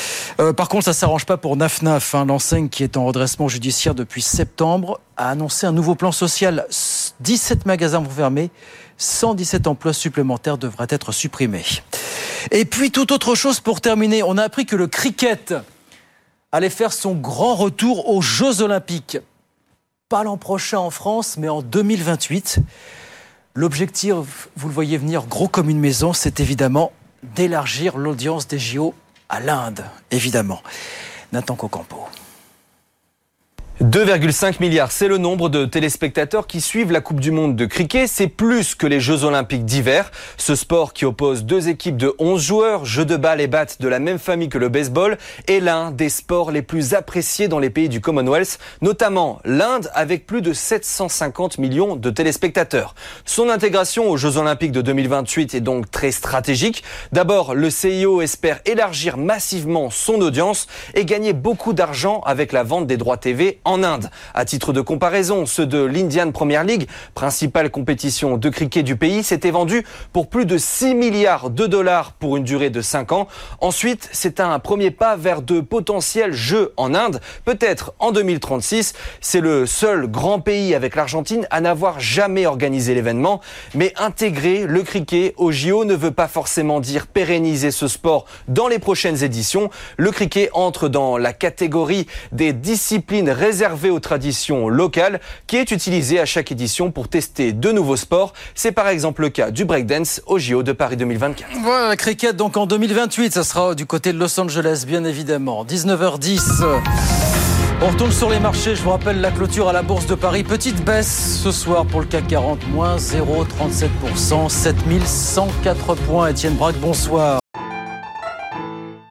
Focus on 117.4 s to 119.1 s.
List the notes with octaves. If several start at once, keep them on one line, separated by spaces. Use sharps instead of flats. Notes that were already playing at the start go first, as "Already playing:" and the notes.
A2 F3 A5
G5
G5
A5
A5
E5
F5
G5
A2 E3 A5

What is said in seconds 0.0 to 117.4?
Euh, par contre, ça s'arrange pas pour Nafnaf. Hein, L'enseigne qui est en redressement judiciaire depuis septembre a annoncé un nouveau plan social. 17 magasins vont fermer, 117 emplois supplémentaires devraient être supprimés. Et puis, toute autre chose pour terminer, on a appris que le cricket allait faire son grand retour aux Jeux Olympiques pas l'an prochain en France, mais en 2028. L'objectif, vous le voyez venir gros comme une maison, c'est évidemment d'élargir l'audience des JO à l'Inde, évidemment. Nathan Cocampo. 2,5 milliards, c'est le nombre de téléspectateurs qui suivent la Coupe du Monde de cricket. C'est plus que les Jeux Olympiques d'hiver. Ce sport qui oppose deux équipes de 11 joueurs, jeux de balle et batte de la même famille que le baseball, est l'un des sports les plus appréciés dans les pays du Commonwealth, notamment l'Inde avec plus de 750 millions de téléspectateurs. Son intégration aux Jeux Olympiques de 2028 est donc très stratégique. D'abord, le CIO espère élargir massivement son audience et gagner beaucoup d'argent avec la vente des droits TV en Inde. À titre de comparaison, ceux de l'Indian Premier League, principale compétition de cricket du pays, s'étaient vendus pour plus de 6 milliards de dollars pour une durée de 5 ans. Ensuite, c'est un premier pas vers de potentiels jeux en Inde, peut-être en 2036. C'est le seul grand pays avec l'Argentine à n'avoir jamais organisé l'événement. Mais intégrer le cricket au JO ne veut pas forcément dire pérenniser ce sport dans les prochaines éditions. Le cricket entre dans la catégorie des disciplines réservées réservé aux traditions locales qui est utilisé à chaque édition pour tester de nouveaux sports. C'est par exemple le cas du breakdance au JO de Paris 2024. Voilà, cricket donc en 2028, ça sera du côté de Los Angeles bien évidemment. 19h10. On retourne sur les marchés. Je vous rappelle la clôture à la Bourse de Paris. Petite baisse ce soir pour le CAC 40, moins 0,37%, 7104 points. Étienne Braque, bonsoir.